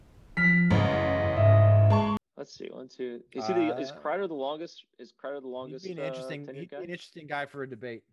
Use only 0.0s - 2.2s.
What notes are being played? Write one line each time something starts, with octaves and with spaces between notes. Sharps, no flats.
F3 F6 B6
A1 F#2 C#3 D#5
G#2 E5
G#3 A5 C#6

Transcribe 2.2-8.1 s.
Let's see, one, two. Is he the, is Uh, Kreider the longest? Is Kreider the He'd longest? be an uh, interesting. tenured he'd be an interesting guy for a debate.